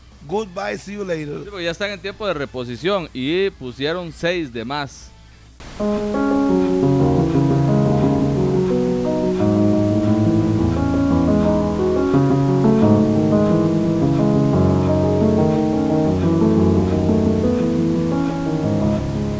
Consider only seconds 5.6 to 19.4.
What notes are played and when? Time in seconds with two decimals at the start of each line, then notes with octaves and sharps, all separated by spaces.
5.80 G#3
5.97 G#3
6.14 C#4
6.31 C#4
6.49 F#3
6.66 F#3
6.82 C#3
7.00 D#2
7.17 E3
7.34 C#3
7.50 C#3
7.68 G#3
7.85 D#2
8.03 C#3
8.20 C#3
8.37 F#3
8.53 F#3
8.70 B3
8.88 F#3
9.05 D#4
9.23 F#3
9.40 G#2
9.56 G#2
9.73 G#2
9.90 A2
10.07 A2
10.25 E3
10.42 A2
10.59 E2
10.76 C#4
10.94 C#4
11.10 E2
11.28 G#3
11.44 D#4
11.61 D#4
11.79 F#4
11.96 C#4
12.13 C#3
12.30 C#3
12.48 F#3
12.64 A3
12.82 G#2
12.98 G#2
13.16 D#3
13.32 G#3
13.50 E3
13.67 G#3
13.84 E3
14.01 C#3
14.19 G#3
14.35 C#3
14.53 F#2
14.70 D#4
14.87 D#4
15.03 G#4
15.21 A3
15.38 D#3
15.56 D#3
15.73 C#4
15.90 D#3
16.06 F#2
16.23 E3
16.41 A3
16.57 F#2
16.74 D#2
16.92 D#3
17.08 A3
17.26 A3
17.43 B3
17.60 E3
17.77 E3
17.95 E3
18.11 C#4
18.29 C#4
18.46 D#3
18.63 G#2
18.81 C#2
18.97 C#2
19.15 G#3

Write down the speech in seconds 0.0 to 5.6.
goodbye, see you later. Sí, ya están en tiempo de reposición y pusieron seis de más.